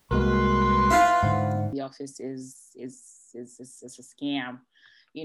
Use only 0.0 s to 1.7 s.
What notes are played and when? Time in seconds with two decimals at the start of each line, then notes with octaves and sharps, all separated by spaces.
0.11 C2 G#3 A#3 F#4 A#4 B4 C6
0.91 E4 F4
1.23 G#2 D3 C5 F#5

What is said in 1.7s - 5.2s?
the office is is is is, is a scam. You